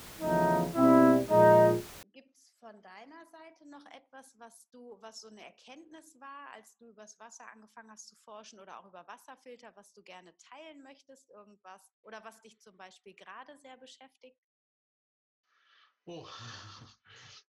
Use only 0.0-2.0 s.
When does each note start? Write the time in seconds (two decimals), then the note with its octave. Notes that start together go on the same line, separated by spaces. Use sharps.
0.20 E2 C#3 F3 A3 D#4
0.74 B2 G3 C4 E4
1.29 A#2 F3 G#3 D#4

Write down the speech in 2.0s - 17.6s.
Gibt es von deiner Seite noch etwas, was du, was so eine Erkenntnis war, als du übers Wasser angefangen hast zu forschen oder auch über Wasserfilter, was du gerne teilen möchtest, irgendwas oder was dich zum Beispiel gerade sehr beschäftigt? Oh,